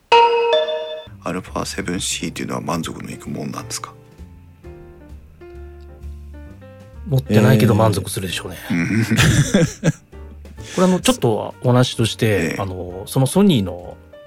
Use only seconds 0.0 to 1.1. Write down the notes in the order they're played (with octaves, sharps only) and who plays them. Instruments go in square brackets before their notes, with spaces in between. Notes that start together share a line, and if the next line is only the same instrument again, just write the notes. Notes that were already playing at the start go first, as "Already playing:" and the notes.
[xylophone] A#4 A#5
D#5